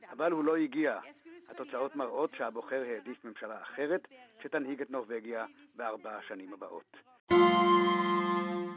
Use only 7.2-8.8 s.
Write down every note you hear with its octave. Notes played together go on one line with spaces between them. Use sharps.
F3 G3 A3 F4 C6 E6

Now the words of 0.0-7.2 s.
אבל הוא לא הגיע. התוצאות מראות שהבוחר העדיף ממשלה אחרת שתנהיג את נורבגיה בארבע השנים הבאות.